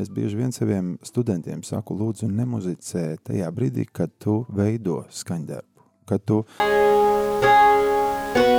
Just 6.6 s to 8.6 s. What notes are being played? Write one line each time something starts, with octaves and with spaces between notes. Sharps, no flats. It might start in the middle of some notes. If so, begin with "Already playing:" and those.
Already playing: G#3 C#4 G#4
G#3 C#4 G#4
B3 F#4 B4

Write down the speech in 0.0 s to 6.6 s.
Es bieži vien saviem studentiem saku, lūdzu, nemuzicē tajā brīdī, kad tu veido skaņdarbu. Kad tu